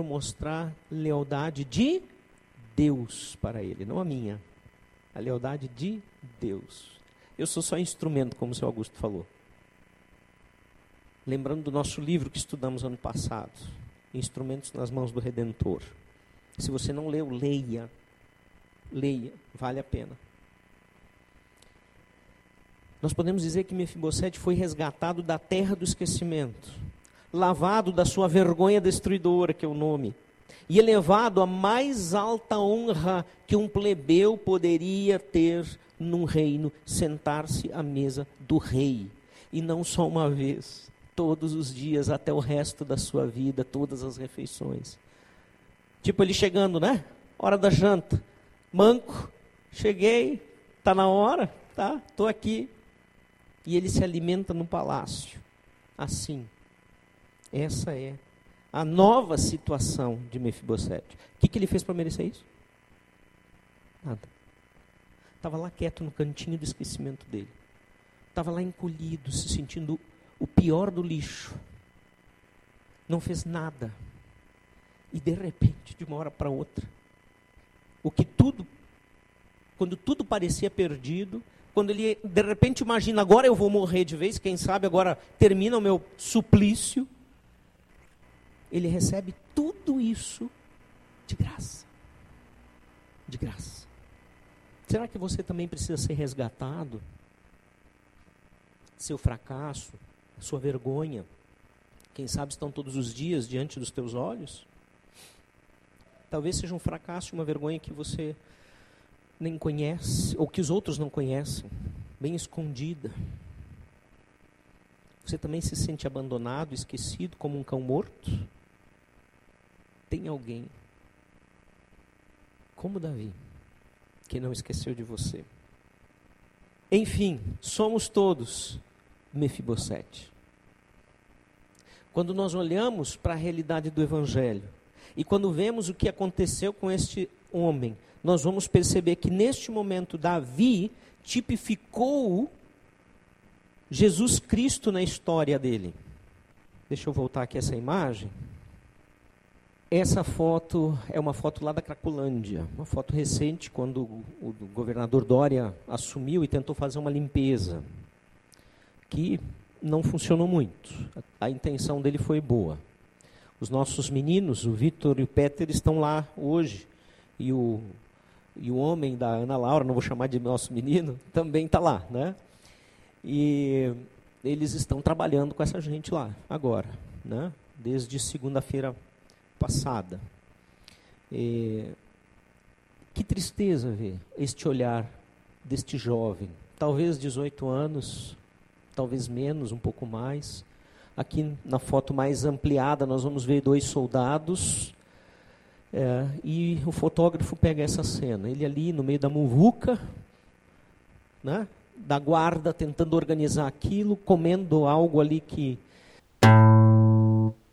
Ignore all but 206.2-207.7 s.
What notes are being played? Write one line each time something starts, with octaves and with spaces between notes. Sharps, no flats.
A2